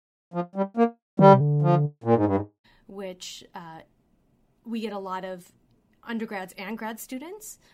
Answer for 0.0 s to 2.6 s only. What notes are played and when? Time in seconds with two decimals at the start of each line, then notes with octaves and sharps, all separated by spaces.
0.34 F3
0.56 G3
0.77 A#3
1.19 D#3 G3
1.26 D3
1.33 C3
1.40 D3
1.62 F3
2.04 A#2
2.14 G#2
2.25 G2
2.36 G#2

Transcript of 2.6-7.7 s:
which uh, we get a lot of undergrads and grad students